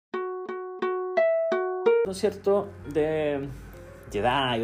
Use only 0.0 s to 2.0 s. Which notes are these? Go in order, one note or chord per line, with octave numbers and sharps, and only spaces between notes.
F#4
F#4
F#4
E5
F#4
A#4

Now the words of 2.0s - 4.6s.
¿no es cierto?, de Jedi